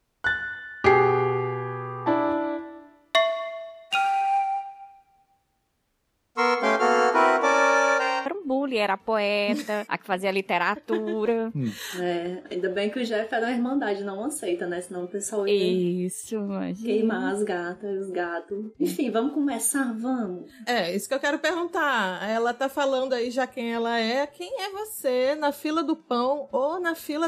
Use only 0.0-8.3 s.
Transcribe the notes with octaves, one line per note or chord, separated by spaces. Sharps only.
F#6 A6
B2 G4 G#4 C7
D4 E4 A5
E5 C#6 C7
G5 F6 D#7 F7
B3 A#4 C6 C#6 E6
A3 C#4 G4 F5 G5 C6
A#3 B3 F#4 A4 F6
C4 E4 F#4 A#4 B4
C#4 A#4 D5 A5 D6
C5 G5 A#5